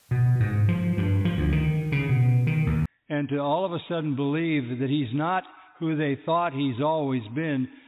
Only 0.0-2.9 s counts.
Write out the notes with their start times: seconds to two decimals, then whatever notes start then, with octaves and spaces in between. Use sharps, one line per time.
0.11 B2
0.40 G#2
0.68 F3
0.97 G2
1.25 F3
1.37 D2
1.52 D#3
1.92 C#3
2.09 B2
2.47 D#3
2.67 D#2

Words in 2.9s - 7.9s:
and to all of a sudden believe that he's not who they thought he's always been,